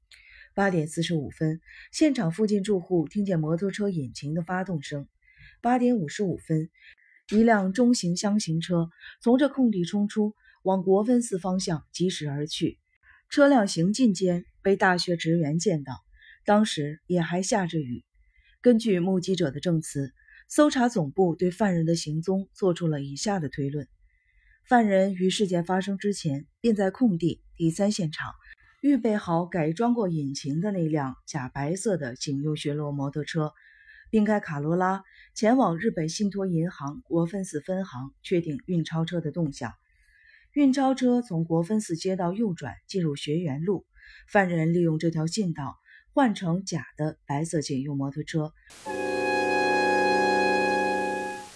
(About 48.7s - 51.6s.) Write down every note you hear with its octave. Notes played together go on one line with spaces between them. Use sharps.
C2 G2 B2 F#4 C5 G#5